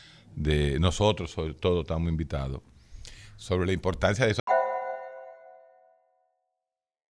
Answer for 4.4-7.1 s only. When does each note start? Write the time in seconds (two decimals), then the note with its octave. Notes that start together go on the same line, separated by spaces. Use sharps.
4.47 C5 E5 F#5 G5 B5